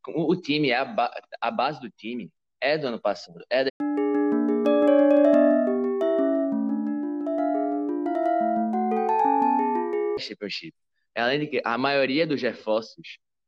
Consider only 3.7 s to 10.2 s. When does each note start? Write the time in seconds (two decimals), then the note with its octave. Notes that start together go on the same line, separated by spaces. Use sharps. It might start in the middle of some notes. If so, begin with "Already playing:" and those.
3.80 D4
3.97 G#4
4.15 D4
4.32 A#3
4.49 G#4
4.65 D4 D5
4.82 D4
4.88 C#5
4.99 D4
5.11 D5
5.17 D4
5.25 E5
5.33 B3 D#5
5.51 B3
5.67 G4
5.84 G4
6.01 E4 E5
6.19 C#4
6.35 C#4
6.52 A3
6.69 D4
6.87 D4
7.03 F4
7.21 D4
7.27 E5
7.38 D4 F5
7.55 G#4
7.72 D4
7.89 F4
8.06 E4 F5
8.15 E5
8.23 E4 F5
8.40 A3
8.56 A3
8.73 F#4 F#5
8.91 A4
8.97 G5
9.07 A4 A5
9.19 G#5
9.25 C#4
9.42 B3 A5
9.59 G#4
9.75 F4
9.93 G#4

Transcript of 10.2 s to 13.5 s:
Championship. Além de que a maioria dos reforços